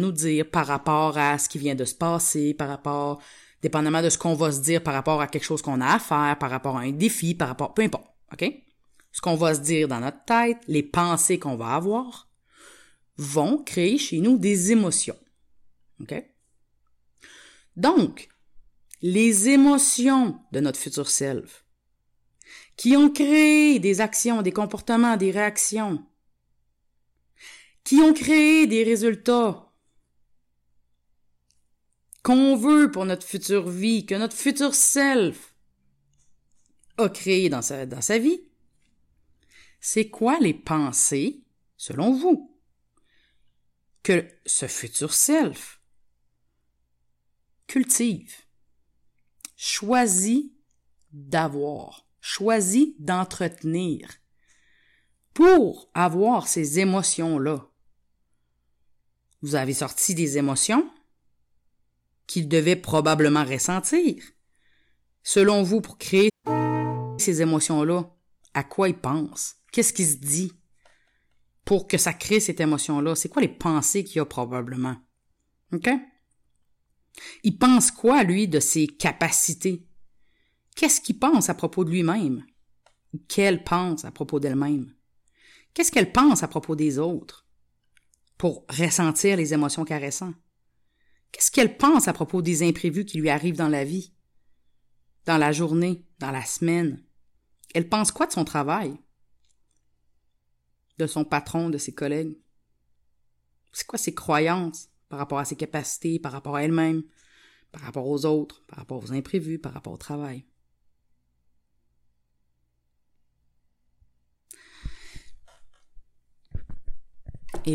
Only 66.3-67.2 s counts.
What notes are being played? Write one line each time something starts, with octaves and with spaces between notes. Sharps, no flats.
B2 D#4 A4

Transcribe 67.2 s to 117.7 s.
ces émotions-là, à quoi il pense? Qu'est-ce qu'il se dit? Pour que ça crée cette émotion-là, c'est quoi les pensées qu'il a probablement? OK? Il pense quoi, lui, de ses capacités? Qu'est-ce qu'il pense à propos de lui-même? Qu'elle pense à propos d'elle-même? Qu'est-ce qu'elle pense à propos des autres? pour ressentir les émotions ressent? Qu'est-ce qu'elle pense à propos des imprévus qui lui arrivent dans la vie, dans la journée, dans la semaine? Elle pense quoi de son travail? De son patron, de ses collègues? C'est quoi ses croyances par rapport à ses capacités, par rapport à elle-même, par rapport aux autres, par rapport aux imprévus, par rapport au travail? Et